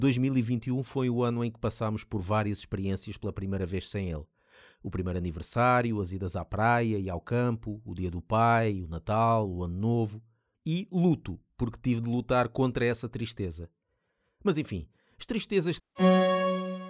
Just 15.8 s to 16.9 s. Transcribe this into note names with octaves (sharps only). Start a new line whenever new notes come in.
F#3 C#5